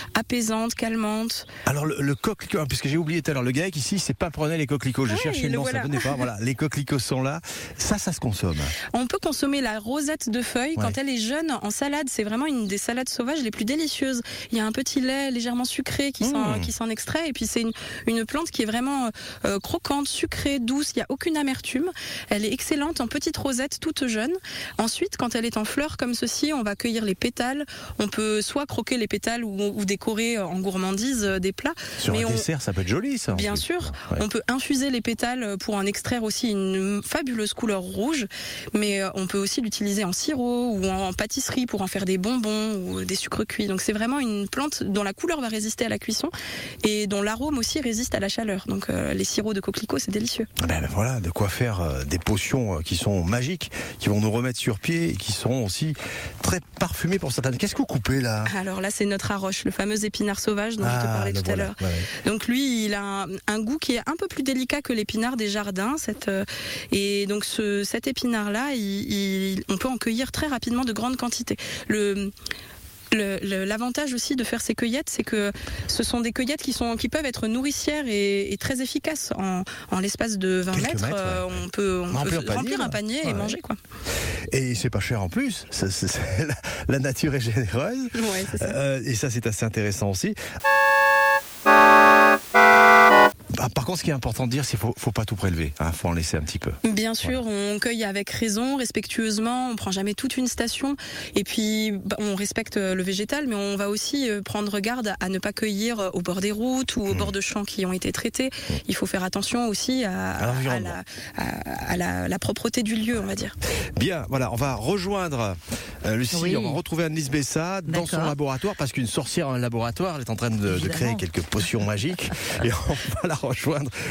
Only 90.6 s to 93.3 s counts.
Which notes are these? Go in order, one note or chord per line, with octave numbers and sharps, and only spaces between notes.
C#5 A5
A3 D4 G4 C#5 D#6
A3 G4 B4 E5 F5 D6
G#3 D4 F#4 B4 B5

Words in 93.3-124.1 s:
Ah, Par contre, ce qui est important de dire, c'est qu'il faut, faut pas tout prélever. Il faut en laisser un petit peu. Bien sûr, on cueille avec raison, respectueusement, on prend jamais toute une station et puis bah, on respecte le végétal mais on va aussi euh, prendre garde à ne pas cueillir euh, au bord des routes ou au bord de champs qui ont été traités. Il faut faire attention aussi à, la, à- à la- la propreté du lieu, on va dire. Bien, voilà, on va rejoindre euh, Lucie, Oui. on va retrouver Annelise Bessa dans son laboratoire parce qu'une sorcière en laboratoire, elle est en train de, créer quelques potions magiques et on va la rejoindre